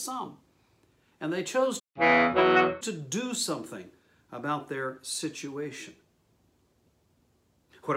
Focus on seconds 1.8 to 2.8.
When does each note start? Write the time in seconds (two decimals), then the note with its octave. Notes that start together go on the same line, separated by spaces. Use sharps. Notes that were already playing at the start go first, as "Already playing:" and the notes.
1.97 E2 C#3 E3
2.33 E2 B2 F#3 E4
2.53 F#4